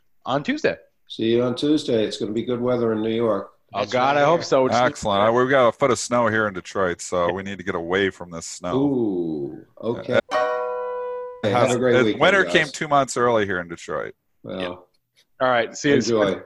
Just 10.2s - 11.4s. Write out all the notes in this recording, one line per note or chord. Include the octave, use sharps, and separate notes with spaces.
G3 F#4 B4 D#5